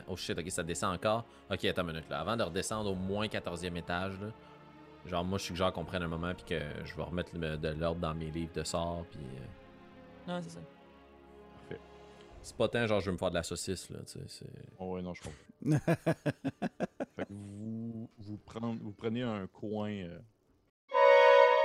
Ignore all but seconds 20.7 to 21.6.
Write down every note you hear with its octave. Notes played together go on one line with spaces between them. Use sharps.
B4 C#5 D#5 A#5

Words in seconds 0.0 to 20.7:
Oh shit, ok, ça descend encore. Ok, attends une minute là. Avant de redescendre au moins 14e étage, là. Genre, moi, je suggère qu'on prenne un moment puis que je vais remettre le- de l'ordre dans mes livres de sorts. Puis. euh, Non, c'est ça. c'est pas tant, genre, je veux me faire de la saucisse, là. Tu sais. Oh ouais, non, je comprends. fait que vous, vous, prenez, vous prenez un coin, euh,